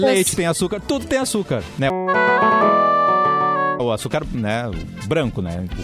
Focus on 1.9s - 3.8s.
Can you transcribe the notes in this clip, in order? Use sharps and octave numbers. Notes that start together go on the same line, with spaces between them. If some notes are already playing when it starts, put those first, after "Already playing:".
Already playing: F#3
C#5
A3 B4
B3
F#3 A3 C#5
A3
E3 G#3 D5
F#3
D3
F#3
C#5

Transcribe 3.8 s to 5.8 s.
O açúcar, né, o branco, né?